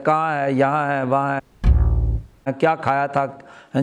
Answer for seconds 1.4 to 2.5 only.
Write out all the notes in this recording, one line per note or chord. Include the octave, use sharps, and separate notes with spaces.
A1 D2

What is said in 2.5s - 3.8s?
ہے، کیا کھایا تھا ہاں